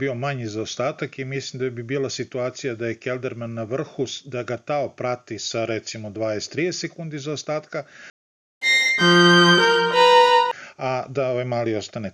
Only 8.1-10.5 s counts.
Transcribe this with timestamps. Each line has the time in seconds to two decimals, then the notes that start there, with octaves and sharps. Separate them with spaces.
8.64 A#6 C7
9.00 F3 G6
9.60 A#4
9.94 B4 A#5